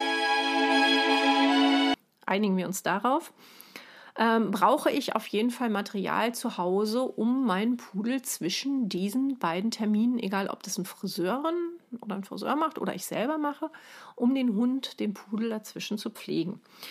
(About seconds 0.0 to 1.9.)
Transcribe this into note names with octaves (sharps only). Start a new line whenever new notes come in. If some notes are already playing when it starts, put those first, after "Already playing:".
Already playing: C#4 E4 A4 G#5
G#5
G#5
F#5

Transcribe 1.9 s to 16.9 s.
einigen wir uns darauf, ähm, brauche ich auf jeden Fall Material zu Hause, um meinen Pudel zwischen diesen beiden Terminen, egal ob das ein Friseurin oder ein Friseur macht oder ich selber mache, um den Hund, den Pudel dazwischen zu pflegen.